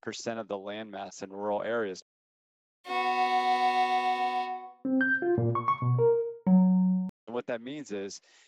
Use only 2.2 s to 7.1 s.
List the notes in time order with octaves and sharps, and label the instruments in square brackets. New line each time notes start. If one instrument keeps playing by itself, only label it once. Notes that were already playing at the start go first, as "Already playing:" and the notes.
[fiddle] B3 F#4
[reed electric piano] C4
G6
F4
A#2
C#6
C#6
B2
A#4
[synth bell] F#3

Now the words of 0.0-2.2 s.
of the landmass in rural areas.